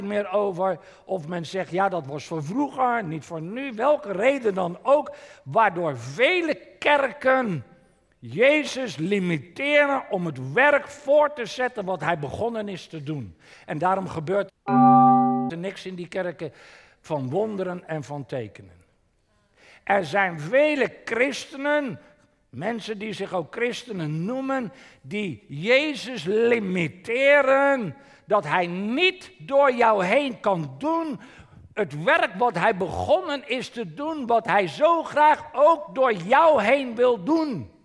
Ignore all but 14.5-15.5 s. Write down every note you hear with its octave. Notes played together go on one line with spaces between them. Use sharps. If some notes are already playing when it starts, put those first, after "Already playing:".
C#3 B3 G4